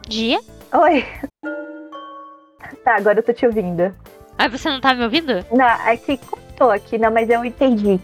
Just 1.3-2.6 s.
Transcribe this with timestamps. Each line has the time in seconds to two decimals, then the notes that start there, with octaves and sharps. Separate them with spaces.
1.43 D#4 E4 B4 D5
1.92 C#5 C#6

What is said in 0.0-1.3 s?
Dia? Oi.